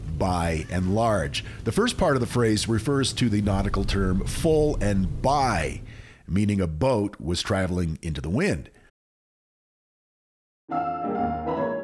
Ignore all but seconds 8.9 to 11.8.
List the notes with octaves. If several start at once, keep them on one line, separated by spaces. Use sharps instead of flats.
F2 E3 D4 F5 E6
G3 A#3 D4 D#4 G#4
D#2 F5
E3 D4 B4 E5 A#5 B5
F3 G#3 A#3 C#5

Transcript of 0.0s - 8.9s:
by and large. The first part of the phrase refers to the nautical term full and by, meaning a boat was traveling into the wind.